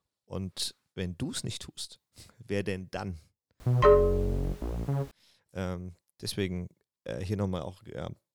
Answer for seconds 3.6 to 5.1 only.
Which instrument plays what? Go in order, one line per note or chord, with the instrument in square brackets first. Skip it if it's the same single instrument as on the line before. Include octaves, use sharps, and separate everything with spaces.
[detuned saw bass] B2
[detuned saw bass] F#1 [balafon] G#4 D5 C6
[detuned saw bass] A#1
C#3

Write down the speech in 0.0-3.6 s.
Und wenn du es nicht tust, wer denn dann?